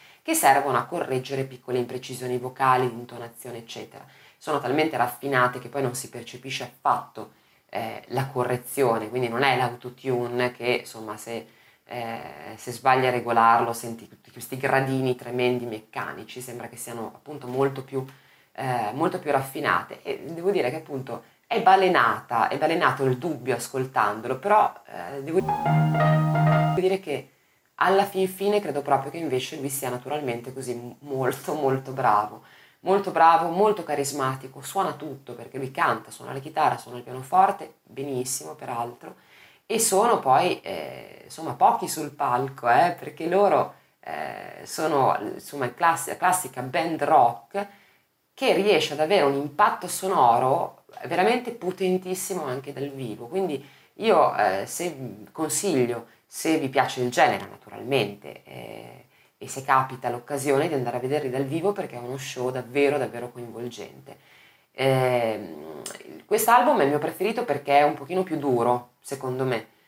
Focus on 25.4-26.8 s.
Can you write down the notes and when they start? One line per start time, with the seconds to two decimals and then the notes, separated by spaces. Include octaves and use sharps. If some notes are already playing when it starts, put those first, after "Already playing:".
Already playing: D#2
25.48 G#5
25.65 D#3 F5
25.94 F5
26.00 D#3 D#5
26.34 D#3 F5
26.46 D#5
26.52 F5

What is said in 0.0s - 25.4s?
che servono a correggere piccole imprecisioni vocali, intonazione, eccetera. Sono talmente raffinate che poi non si percepisce affatto eh, la correzione, quindi non è l'autotune che insomma se, eh, se sbagli a regolarlo senti tutti questi gradini tremendi meccanici, sembra che siano appunto molto più, eh, molto più raffinate. E devo dire che appunto è balenata, è balenato il dubbio ascoltandolo, però eh, devo